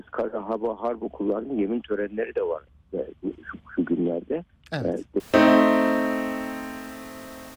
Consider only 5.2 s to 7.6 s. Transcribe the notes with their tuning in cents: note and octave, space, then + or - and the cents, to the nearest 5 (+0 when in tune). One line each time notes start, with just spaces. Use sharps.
A3 +0 C4 +0 D#4 +0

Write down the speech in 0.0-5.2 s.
kara, hava, harp okullarının yemin törenleri de var e, şu, şu günlerde. Evet. E,